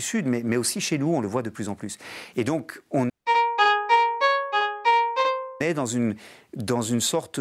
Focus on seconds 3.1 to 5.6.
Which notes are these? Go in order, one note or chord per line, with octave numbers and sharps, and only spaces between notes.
A#4
G#4
A#4
C#5
G#4
A#4
C5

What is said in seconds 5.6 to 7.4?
est dans une, sorte